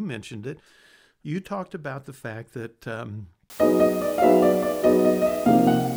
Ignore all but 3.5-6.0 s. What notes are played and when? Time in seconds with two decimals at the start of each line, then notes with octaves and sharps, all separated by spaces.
3.60 F#3 B3 D#4 G#4 B4 D#5
3.80 D#5
4.01 D5
4.18 F5
4.22 F#3 B3 D#4 G#4 B4 E5
4.42 D5
4.63 D5
4.83 F#3 B3 D#4 G#4 B4 D#5
5.05 D#5
5.22 D#5
5.26 E5
5.46 C3 F3 A#3 D#4 G4 F5
5.67 F#5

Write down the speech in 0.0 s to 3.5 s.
mentioned it. You talked about the fact that um,